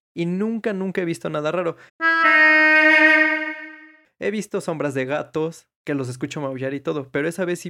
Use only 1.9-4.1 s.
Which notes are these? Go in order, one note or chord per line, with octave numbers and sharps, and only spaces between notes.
E4
D#4